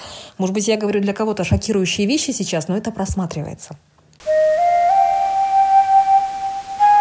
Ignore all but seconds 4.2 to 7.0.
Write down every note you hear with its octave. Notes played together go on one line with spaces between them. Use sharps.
D#5
F5
G5
G#5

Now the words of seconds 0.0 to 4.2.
Может быть, я говорю для кого-то шокирующие вещи сейчас, но это просматривается.